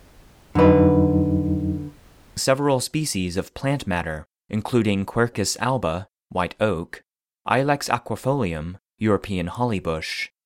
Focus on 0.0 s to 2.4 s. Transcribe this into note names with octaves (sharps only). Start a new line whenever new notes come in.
F2 D3 F#3 D#4 B4